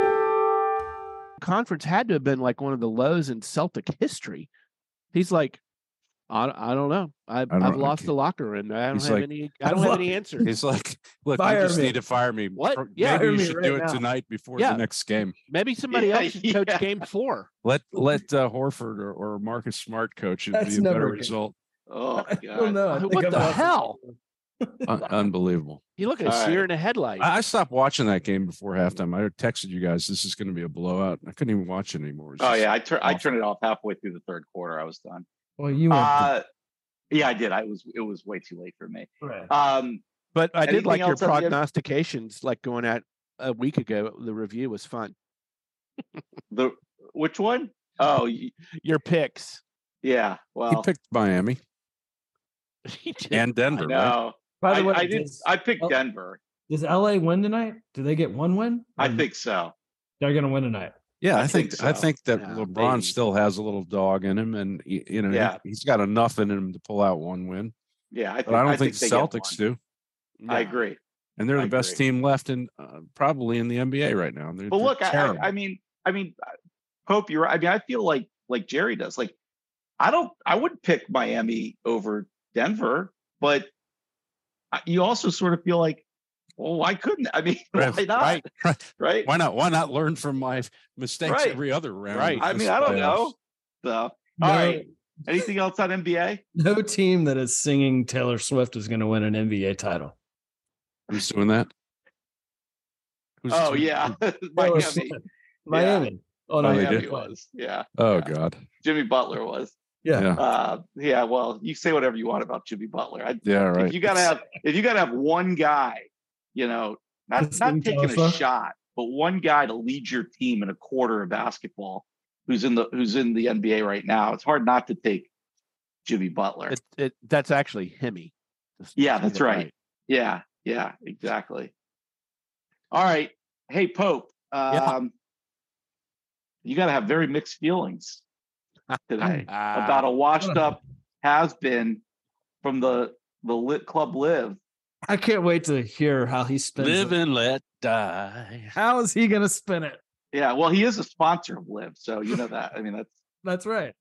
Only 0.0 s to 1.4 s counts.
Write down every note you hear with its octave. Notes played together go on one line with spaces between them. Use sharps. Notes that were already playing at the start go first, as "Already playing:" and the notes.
Already playing: G4 A4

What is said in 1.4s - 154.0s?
conference had to have been like one of the lows in Celtic history. He's like, I, I don't know. I, don't- I've lost the locker room. I don't He's have like, any. I don't have any answers. He's like, look, Fire you just me. need to fire me. What? Pro- Yeah, maybe fire you should right do it now. tonight before Yeah. the next game. Maybe somebody Yeah, else should coach game four. Let let uh, Horford or, or Marcus Smart coach. It'd That's be a better never good. result. oh, I God. don't know. I What I've the lost- hell? Un- unbelievable. You look at a All right. sear in a headlight. I, I stopped watching that game before halftime. I texted you guys, this is going to be a blowout. I couldn't even watch it anymore. It Oh, yeah. I, tur- I awful. turned it off halfway through the third quarter. I was done. Well, you went Uh, yeah, I did. I was, it was way too late for me. right. Um, but I did like your else on prognostications, like going at a week ago. The review was fun. the, which one? Oh, y- Your picks. yeah. Well, he picked Miami and I Denver. right? By the I, way, I did. does, I picked. Denver. does LA win tonight? Do they get one win? I think so. they're going to win tonight. Yeah, I, I think, think I think that Yeah, LeBron maybe. still has a little dog in him, and you know, he- Yeah. he's got enough in him to pull out one win. Yeah, I think, But I don't think, they the Celtics do, I agree. and they're I the best agree. team left in uh, probably in the NBA right now. They're, But look, I. I, I mean, I mean, Pope, you're. right. I mean, I feel like like Jerry does. Like, I don't. I would pick Miami over Denver, but you also sort of feel like, well, why couldn't? I mean, Right, why not? right, right. Right? Why not? Why not learn from my mistakes Right. every other round? Right. I mean, I don't know. So, all No, right. Anything else on NBA? no team that is singing Taylor Swift is going to win an NBA title. Who's doing that? Who's Oh doing- yeah, Taylor Miami. Swift. Miami. Oh no, Oh, they Miami did? was. Yeah, Oh Yeah. God. Jimmy Butler was. Yeah. Yeah. Uh, yeah. Well, you say whatever you want about Jimmy Butler. I, Yeah. Right. If you gotta have, if you gotta have one guy, you know, not That's not in taking a shot, but one guy to lead your team in a quarter of basketball, who's in the who's in the NBA right now. It's hard not to take Jimmy Butler. It, it, that's actually Hemi. Yeah, that's it right. Yeah, yeah, exactly. All right. Hey, Pope. Um, You got to have very mixed feelings today Ah, about a washed up has been from the the lit club live. I can't wait to hear how he spins Live it. and let die. How is he going to spin it? Yeah, well, he is a sponsor of LIV, so you know that. I mean, that's That's right.